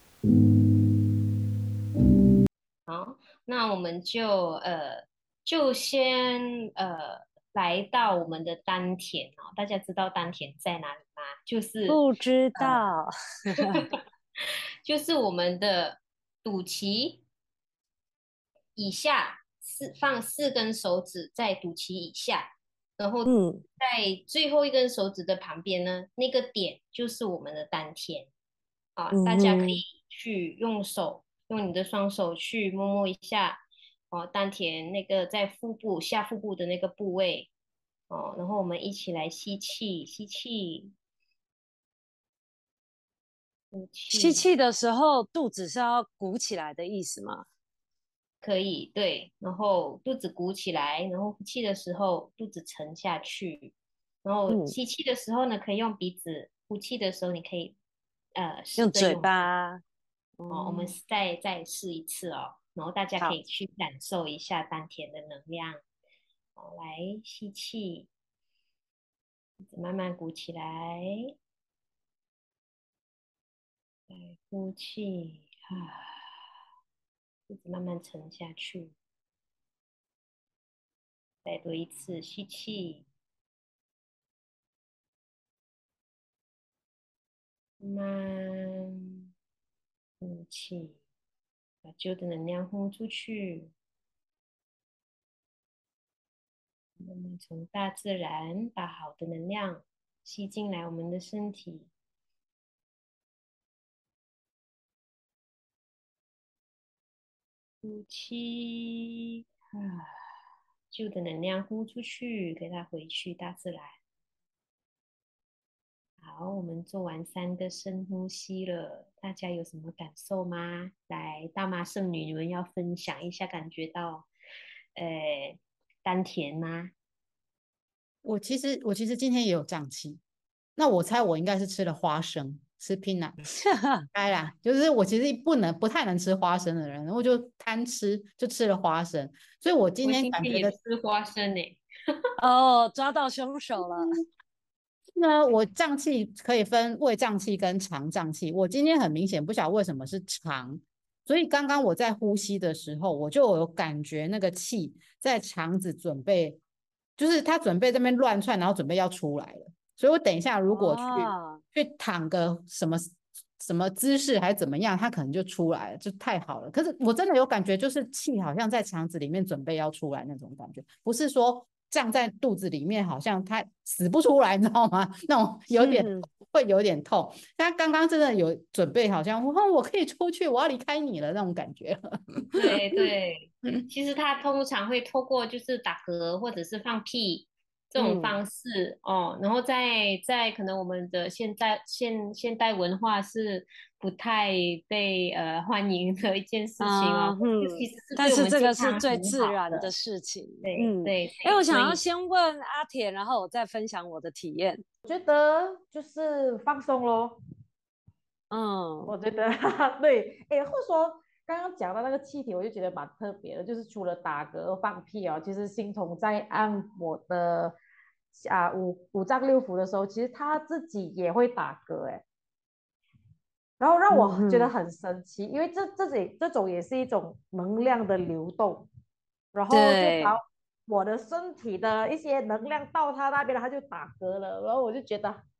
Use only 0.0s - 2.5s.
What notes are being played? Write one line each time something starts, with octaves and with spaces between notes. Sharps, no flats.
G#2 D#3 B3
C2 B2 G3 D4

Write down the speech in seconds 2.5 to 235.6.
好，那我们就呃。就先呃来到我们的丹田哦，大家知道丹田在哪里吗？就是不知道，呃、就是我们的肚脐以下四放四根手指在肚脐以下，然后在最后一根手指的旁边呢，那个点就是我们的丹田啊，大家可以去用手用你的双手去摸摸一下。哦，丹田那个在腹部下腹部的那个部位，哦，然后我们一起来吸气，吸气。吸气的时候，肚子是要鼓起来的意思吗？可以，对。然后肚子鼓起来，然后呼气的时候肚子沉下去。然后吸气的时候呢，可以用鼻子；呼气的时候，你可以呃用嘴巴。哦，我们再再试一次哦。然后大家可以去感受一下丹田的能量，好，来吸气，慢慢鼓起来，来呼气，啊，一直慢慢沉下去，再多一次吸气，慢呼气。把旧的能量呼出去，我们从大自然把好的能量吸进来我们的身体。呼气，啊，旧的能量呼出去，给它回去大自然。好，我们做完三个深呼吸了，大家有什么感受吗？来，大妈圣女，你们要分享一下，感觉到，呃，丹田吗？我其实，我其实今天也有胀气，那我猜我应该是吃了花生，吃 peanut，，该啦，就是我其实不能不太能吃花生的人，然后就贪吃，就吃了花生。所以我今天感觉的吃花生呢、欸，哦，抓到凶手了。那我胀气可以分胃胀气跟肠胀气，我今天很明显不晓得为什么是肠，所以刚刚我在呼吸的时候，我就有感觉那个气在肠子准备，就是它准备这边乱窜，然后准备要出来了。所以我等一下如果去、哦、去躺个什么什么姿势还是怎么样，它可能就出来了，就太好了。可是我真的有感觉，就是气好像在肠子里面准备要出来那种感觉，不是说。胀在肚子里面，好像他死不出来，你知道吗？那种有点、嗯、会有点痛。他刚刚真的有准备，好像我我可以出去，我要离开你了那种感觉。对对，其实他通常会透过就是打嗝或者是放屁。这种方式、嗯、哦，然后在在可能我们的现代现现代文化是不太被呃欢迎的一件事情哦。嗯，其实是但是这个是最自然的事情。对，嗯，对。哎，我想要先问阿铁，然后我再分享我的体验。我觉得就是放松咯。嗯，我觉得对。哎，或者说刚刚讲到那个气体，我就觉得蛮特别的，就是除了打嗝放屁哦，其实心彤在按我的。啊，五五脏六腑的时候，其实他自己也会打嗝哎，然后让我觉得很神奇，嗯、因为这这里这种也是一种能量的流动，然后就把我的身体的一些能量到他那边，他就打嗝了，然后我就觉得